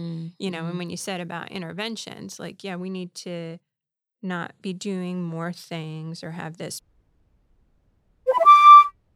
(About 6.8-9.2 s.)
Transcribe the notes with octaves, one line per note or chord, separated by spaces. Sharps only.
C5
B5
E5
D6